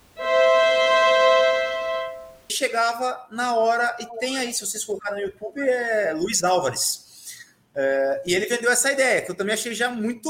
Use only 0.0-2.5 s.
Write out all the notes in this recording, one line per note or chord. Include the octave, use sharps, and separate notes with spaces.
C5 E5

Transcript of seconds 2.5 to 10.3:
chegava na hora, e tem aí, se vocês colocarem no YouTube, é Luiz Álvares. É, e ele vendeu essa ideia, que eu também achei já muito